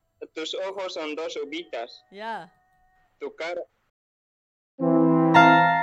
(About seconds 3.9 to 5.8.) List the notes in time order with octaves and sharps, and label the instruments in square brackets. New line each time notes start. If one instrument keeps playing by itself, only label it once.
[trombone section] E3 C4
[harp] F5 A5 A#5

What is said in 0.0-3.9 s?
tus ojos son dos uvitas. Ya, Tu cara,